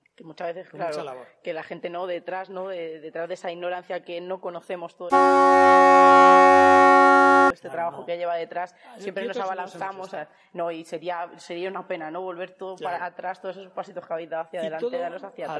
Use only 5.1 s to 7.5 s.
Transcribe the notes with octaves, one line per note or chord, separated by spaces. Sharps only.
C#4 F#4